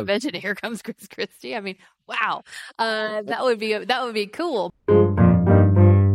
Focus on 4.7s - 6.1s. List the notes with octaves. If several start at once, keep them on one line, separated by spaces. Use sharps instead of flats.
G2 F3 G#3
F2 A#2
G2 G3 A#3 D#4
G2 F3